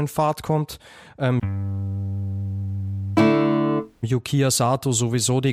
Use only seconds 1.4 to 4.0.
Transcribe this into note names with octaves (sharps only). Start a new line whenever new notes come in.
G2
D3 A3 E4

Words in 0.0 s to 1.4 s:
in Fahrt kommt. Ähm,